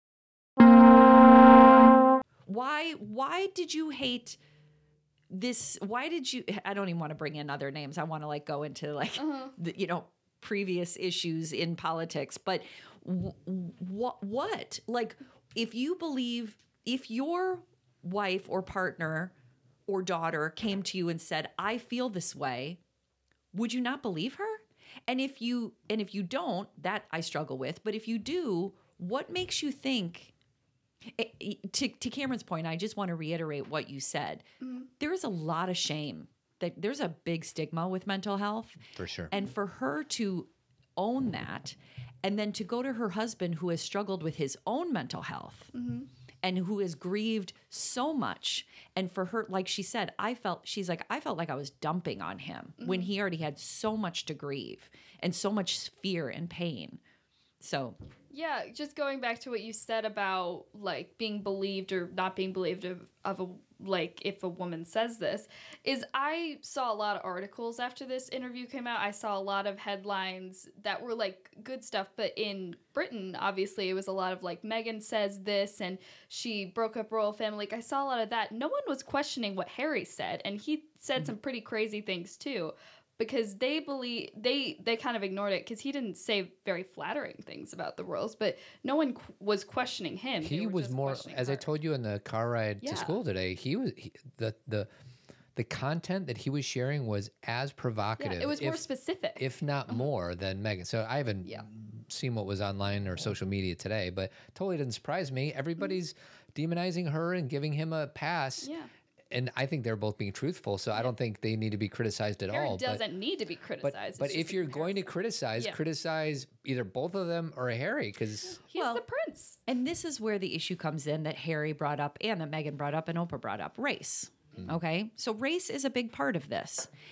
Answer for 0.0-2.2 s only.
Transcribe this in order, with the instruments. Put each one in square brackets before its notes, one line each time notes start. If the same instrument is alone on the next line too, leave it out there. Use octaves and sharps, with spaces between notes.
[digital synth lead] A#3 [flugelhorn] C4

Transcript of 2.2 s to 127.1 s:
Why why did you hate this why did you I don't even want to bring in other names. I want to like go into like uh-huh. the, you know previous issues in politics, but what what? Like if you believe if your wife or partner or daughter came to you and said, "I feel this way," would you not believe her? And if you and if you don't, that I struggle with, but if you do, what makes you think Eh, eh, to, to Cameron's point, I just want to reiterate what you said. There is a lot of shame that there's a big stigma with mental health. For sure. And for her to own that and then to go to her husband who has struggled with his own mental health and who has grieved so much and for her like she said I felt she's like I felt like I was dumping on him when he already had so much to grieve and so much fear and pain. So, Yeah, just going back to what you said about like being believed or not being believed of, of a like if a woman says this is I saw a lot of articles after this interview came out. I saw a lot of headlines that were like good stuff, but in Britain, obviously, it was a lot of like Meghan says this and she broke up royal family. Like I saw a lot of that. No one was questioning what Harry said, and he said mm-hmm. some pretty crazy things too because they believe they they kind of ignored it because he didn't say very flattering things about the royals, but no one qu- was questioning him. He was more, as I told you in the car ride Yeah. to school today. He was he, the the the content that he was sharing was as provocative. Yeah, it was more specific. if not uh-huh. more than Meghan. So I haven't Yeah. seen what was online or social media today, but totally didn't surprise me. Everybody's mm. demonizing her and giving him a pass. Yeah. And I think they're both being truthful, so I don't think they need to be criticized at Harry all. but- doesn't need to be but criticized. but It's if you're going to criticize, Yeah. criticize either both of them or Harry, because he's the prince. And this is where the issue comes in that Harry brought up and that Meghan brought up and Oprah brought up race. Hmm. Okay. So race is a big part of this.